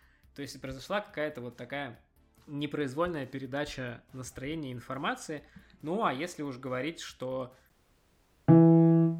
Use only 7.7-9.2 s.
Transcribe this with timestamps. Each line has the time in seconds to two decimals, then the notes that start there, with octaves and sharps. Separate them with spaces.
8.48 E3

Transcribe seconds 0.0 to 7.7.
То есть произошла какая-то вот такая непроизвольная передача настроения и информации. Ну, а если уж говорить, что